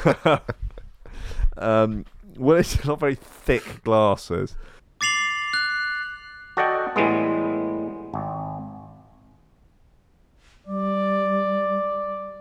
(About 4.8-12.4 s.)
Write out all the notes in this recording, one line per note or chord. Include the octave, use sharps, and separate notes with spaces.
D6 A6 C7 F7 F#7
F#6
F#4 A4 D5 D#5 F#5 G5
A2 E3 G3 G#3 B3
G#1
G3 D5